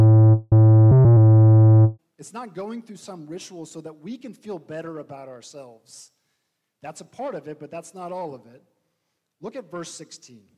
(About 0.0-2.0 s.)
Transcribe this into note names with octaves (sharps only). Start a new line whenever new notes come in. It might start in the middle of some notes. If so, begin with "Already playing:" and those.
Already playing: A2
A2
C3
A#2
A2